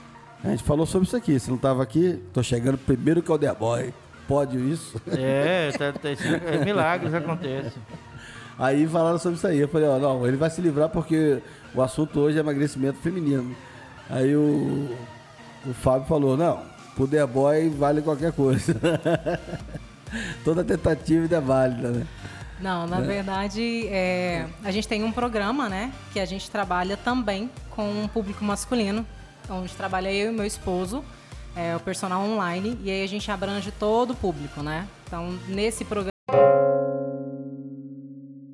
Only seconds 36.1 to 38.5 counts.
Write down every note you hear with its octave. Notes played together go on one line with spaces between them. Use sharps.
C#3 C4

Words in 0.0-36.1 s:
A gente falou sobre isso aqui. Se não tava aqui, tô chegando primeiro que é o The Boy. Pode isso? É, tá, tá, isso é, milagres acontecem. Aí falaram sobre isso aí. Eu falei, ó, não, ele vai se livrar porque o assunto hoje é emagrecimento feminino. Aí o, o Fábio falou, não, pro The Boy vale qualquer coisa. Toda tentativa é válida, né? Não, na verdade, é, a gente tem um programa, né? Que a gente trabalha também com um público masculino, onde trabalha eu e meu esposo, é, o personal online, e aí a gente abrange todo o público, né? Então, nesse,